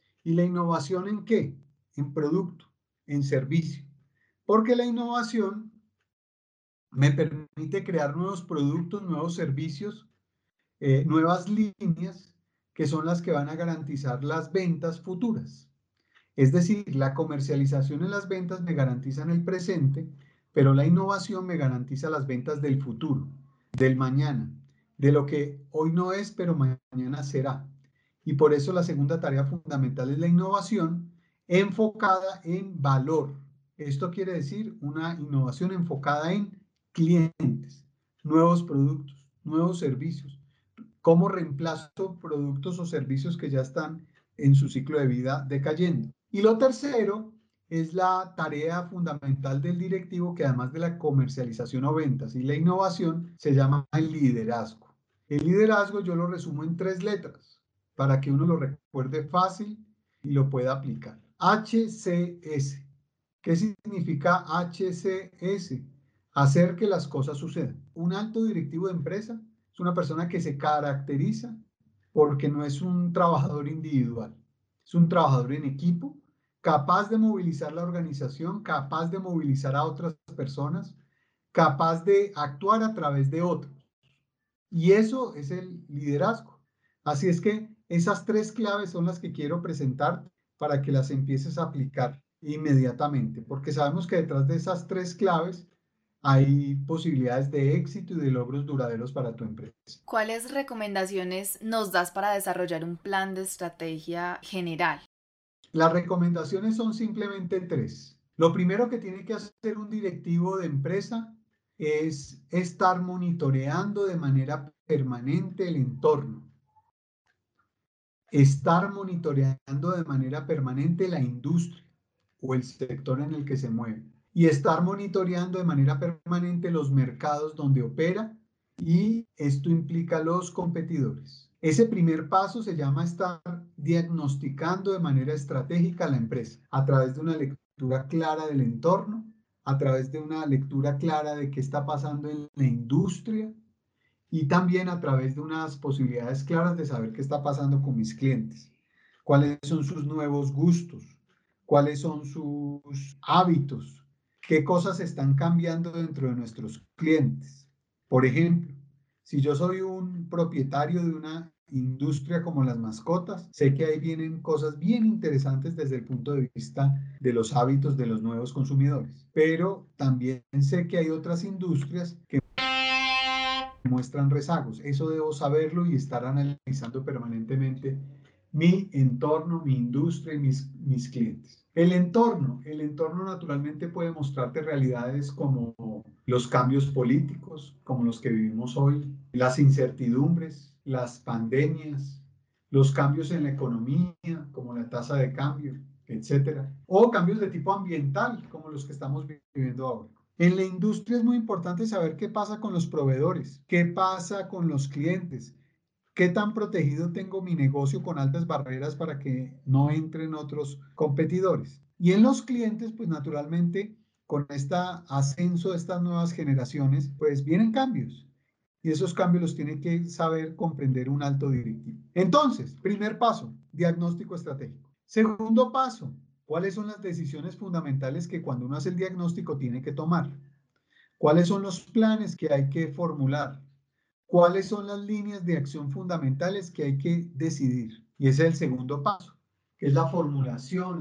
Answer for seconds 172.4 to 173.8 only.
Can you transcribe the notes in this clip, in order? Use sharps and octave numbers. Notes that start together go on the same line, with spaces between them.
C4